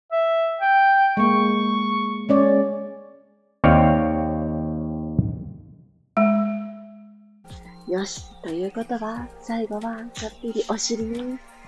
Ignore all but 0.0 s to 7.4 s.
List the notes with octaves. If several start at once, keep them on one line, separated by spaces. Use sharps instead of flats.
E5
G5
G#3 A#3 C#6
G#3 C#4 C#5 D5
D#2 C4 C#5 D5 F5 G5
G#3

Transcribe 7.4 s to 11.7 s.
よし。ということは、最後は、ちょっぴりお尻に